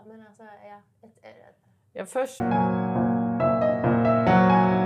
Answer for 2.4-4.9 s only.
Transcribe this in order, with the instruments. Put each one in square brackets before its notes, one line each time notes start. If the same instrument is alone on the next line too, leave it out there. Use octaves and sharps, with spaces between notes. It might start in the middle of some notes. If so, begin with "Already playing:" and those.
Already playing: [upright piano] A#2 F#3 F#5
F#3 G#5
A#2
A#2 E5
D#5
A#2
E5
F#3 F#5
G#5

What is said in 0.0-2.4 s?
Men altså, ja, et, et, Ja, først